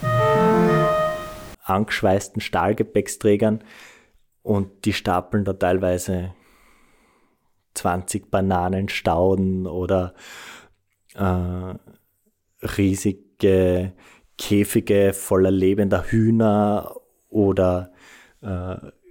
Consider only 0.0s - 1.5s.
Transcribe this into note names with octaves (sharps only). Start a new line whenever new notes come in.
A#2 D#5
C#3 A4
F3 A3
F3 F4
D#3 D#5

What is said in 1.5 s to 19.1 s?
angeschweißten Stahlgepäcksträgern und die stapeln da teilweise 20 Bananenstauden oder äh, riesige Käfige voller lebender Hühner oder äh,